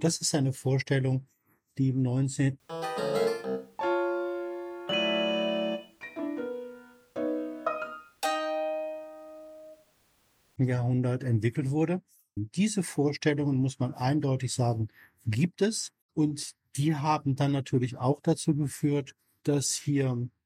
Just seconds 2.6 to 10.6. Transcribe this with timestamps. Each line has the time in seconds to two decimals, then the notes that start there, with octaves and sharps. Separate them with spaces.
2.70 E3
2.82 G4 B4 D#5 A5
2.97 D2 G#2 F3 C#4 A#5
3.14 C#2 F#2 A3 C#4 E5 F5
3.27 F4 A5 D6
3.44 C2
3.79 F4 C#5 A5
4.89 F#3 A3 E4 D5 D#7 F#7
6.01 A#6 D7
6.16 D4 E4
6.37 B3 A#4
7.16 B3 D#4 C#5 E5
7.66 D#5 D#6
7.82 F6
8.23 D#4 D#5 G5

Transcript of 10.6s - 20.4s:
Jahrhundert entwickelt wurde. Diese Vorstellungen, muss man eindeutig sagen, gibt es und die haben dann natürlich auch dazu geführt, dass hier